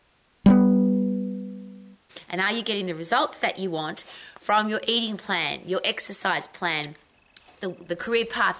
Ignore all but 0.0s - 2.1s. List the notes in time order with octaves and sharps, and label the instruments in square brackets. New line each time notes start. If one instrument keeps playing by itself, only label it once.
[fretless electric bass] G3 A#3 B3